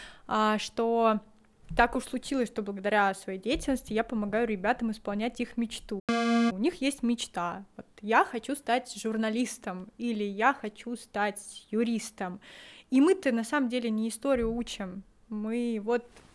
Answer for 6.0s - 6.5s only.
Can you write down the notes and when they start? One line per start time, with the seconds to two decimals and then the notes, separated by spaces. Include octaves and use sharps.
6.09 A#3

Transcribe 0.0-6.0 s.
а, что так уж случилось, что благодаря своей деятельности я помогаю ребятам исполнять их мечту.